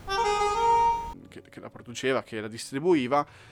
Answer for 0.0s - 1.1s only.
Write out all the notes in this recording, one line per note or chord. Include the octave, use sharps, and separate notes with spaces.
G4
A#4
G#4
G#4
A#4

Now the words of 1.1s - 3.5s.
che, che la produceva, che la distribuiva,